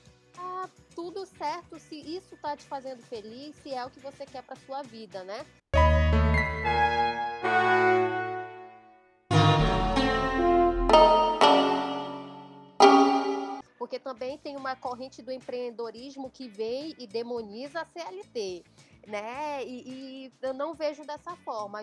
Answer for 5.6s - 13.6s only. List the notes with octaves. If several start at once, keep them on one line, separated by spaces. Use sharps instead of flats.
D#2 C#5 D#5 B5
A3
B6 C7
A#2 A#4 G#5
A2 F#4
G#2 D3 D#3 F4
E1 F#3 A3
C4
F4
A3 D#4
C#3 F#3 D4
C#4 G4 G#4